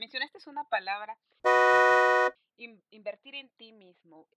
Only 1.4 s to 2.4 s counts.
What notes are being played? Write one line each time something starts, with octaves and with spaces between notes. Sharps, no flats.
F#4 B4 D#5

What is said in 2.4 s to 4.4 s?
invertir en ti mismo.